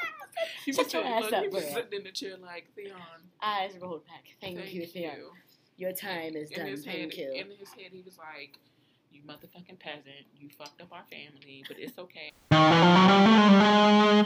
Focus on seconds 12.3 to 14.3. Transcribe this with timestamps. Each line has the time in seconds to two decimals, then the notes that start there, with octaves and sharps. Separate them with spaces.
12.52 D#3
12.71 E3
12.82 F3
12.95 F#3
13.08 G3
13.26 A3
13.38 G#3
13.48 G3
13.60 G#3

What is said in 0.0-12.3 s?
He Shut was, your ass up, he was sitting in the chair like, Theon, Eyes rolled back. Thank, thank, you, Theon. Your time is In done. Thank head, you. in his head, he was like, "You motherfucking peasant, you fucked up our family, but it's okay.